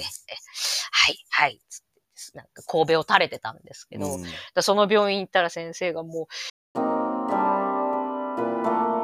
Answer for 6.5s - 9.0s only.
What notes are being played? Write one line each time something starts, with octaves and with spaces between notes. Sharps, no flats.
F#3 A#3 C4 D#4
G3 D4 A4 E5
B4
A#2 E3 B4
A3 A#3